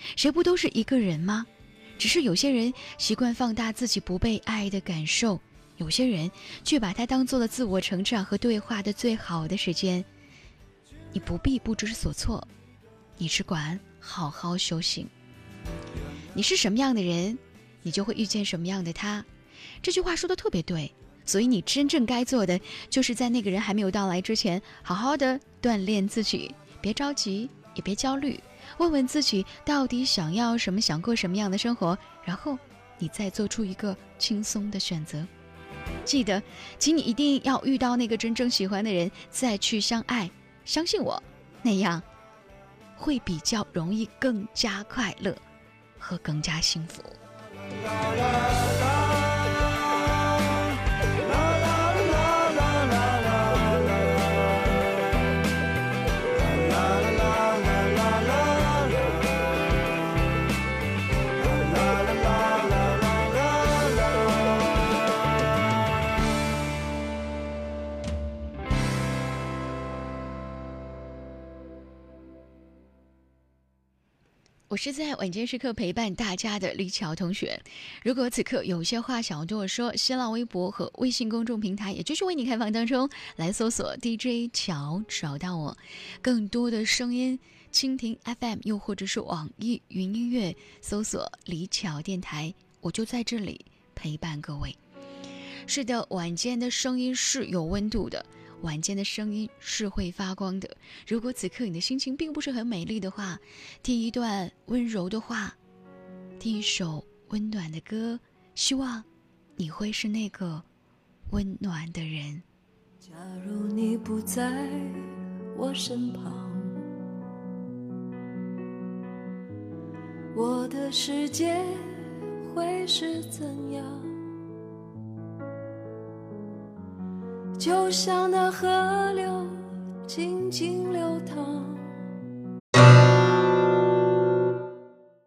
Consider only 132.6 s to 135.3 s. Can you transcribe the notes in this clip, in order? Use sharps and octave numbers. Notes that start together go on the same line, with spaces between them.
B2 F3 D4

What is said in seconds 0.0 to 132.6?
谁不都是一个人吗？只是有些人习惯放大自己不被爱的感受，有些人却把它当做了自我成长和对话的最好的时间。你不必不知所措，你只管好好修行。你是什么样的人，你就会遇见什么样的他。这句话说的特别对，所以你真正该做的，就是在那个人还没有到来之前，好好的锻炼自己，别着急，也别焦虑，问问自己到底想要什么，想过什么样的生活，然后你再做出一个轻松的选择。记得，请你一定要遇到那个真正喜欢的人，再去相爱。相信我，那样会比较容易，更加快乐和更加幸福。我是在晚间时刻陪伴大家的李巧同学。如果此刻有些话想要对我说，新浪微博和微信公众平台也继续为你开放当中，来搜索 DJ 乔找到我。更多的声音，蜻蜓 FM 又或者是网易云音乐搜索李巧电台，我就在这里陪伴各位。是的，晚间的声音是有温度的。晚间的声音是会发光的。如果此刻你的心情并不是很美丽的话，听一段温柔的话，听一首温暖的歌，希望你会是那个温暖的人。假如你不在我身旁，我的世界会是怎样？就像那河流静静流淌，